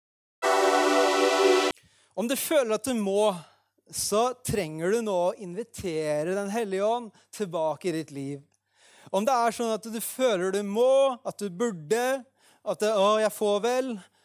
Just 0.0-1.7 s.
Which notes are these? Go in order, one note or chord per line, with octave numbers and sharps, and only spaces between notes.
D4 F#4 G4 B4 E5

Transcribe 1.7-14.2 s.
Om du føler at du må, så trenger du nå å invitere Den hellige ånd tilbake i ditt liv. Om det er sånn at du føler du må, at du burde, at det, 'Å, jeg får vel',